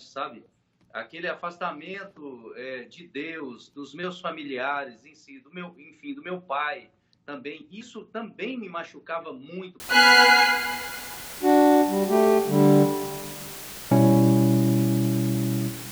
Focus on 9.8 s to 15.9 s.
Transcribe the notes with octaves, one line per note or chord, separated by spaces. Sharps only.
B3 G#5 B5 F6 F#6 C7
D4 F#4
G3
A3 G4
D3 G3
B2 G3 C#4 E4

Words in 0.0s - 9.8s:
sabe? Aquele afastamento é, de Deus, dos meus familiares em si, do meu, enfim, do meu pai também. Isso também me machucava muito